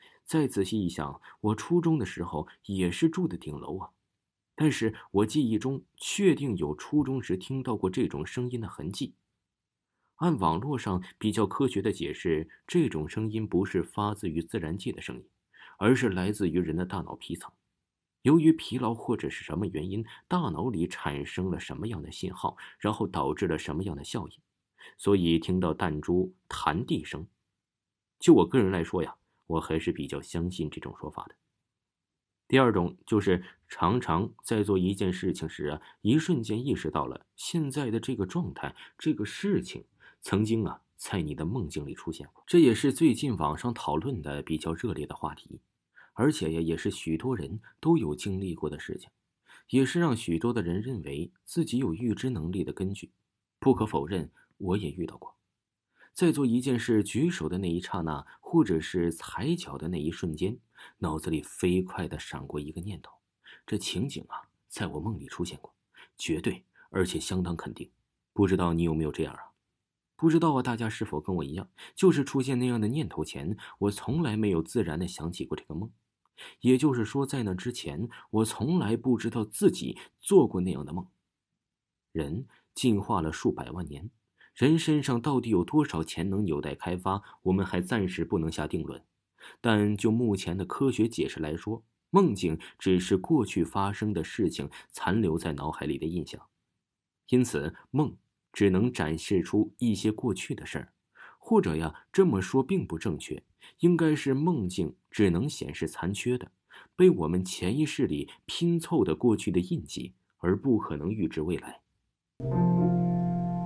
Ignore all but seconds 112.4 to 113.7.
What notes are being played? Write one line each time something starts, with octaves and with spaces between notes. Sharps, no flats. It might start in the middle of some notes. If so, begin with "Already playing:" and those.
Already playing: C3 A#3
F3
F4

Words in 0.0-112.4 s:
再仔细一想，我初中的时候也是住的顶楼啊，但是我记忆中确定有初中时听到过这种声音的痕迹。按网络上比较科学的解释，这种声音不是发自于自然界的声音，而是来自于人的大脑皮层。由于疲劳或者是什么原因，大脑里产生了什么样的信号，然后导致了什么样的效应，所以听到弹珠弹地声。就我个人来说呀，我还是比较相信这种说法的。第二种就是常常在做一件事情时啊，一瞬间意识到了现在的这个状态，这个事情。曾经啊，在你的梦境里出现过，这也是最近网上讨论的比较热烈的话题，而且呀，也是许多人都有经历过的事情，也是让许多的人认为自己有预知能力的根据。不可否认，我也遇到过，在做一件事举手的那一刹那，或者是踩脚的那一瞬间，脑子里飞快的闪过一个念头，这情景啊，在我梦里出现过，绝对而且相当肯定。不知道你有没有这样啊？不知道啊，大家是否跟我一样，就是出现那样的念头前，我从来没有自然的想起过这个梦。也就是说，在那之前，我从来不知道自己做过那样的梦。人进化了数百万年，人身上到底有多少潜能有待开发，我们还暂时不能下定论。但就目前的科学解释来说，梦境只是过去发生的事情残留在脑海里的印象，因此梦。只能展示出一些过去的事儿，或者呀，这么说并不正确，应该是梦境只能显示残缺的，被我们潜意识里拼凑的过去的印记，而不可能预知未来。